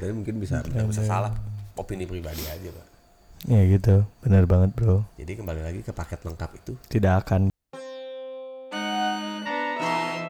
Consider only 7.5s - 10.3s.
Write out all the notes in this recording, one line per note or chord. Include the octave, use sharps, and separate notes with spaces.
C4
G#3 D#4 F#5 F#6
B3 D4 A#5
E2 B2 D#4 E5 C6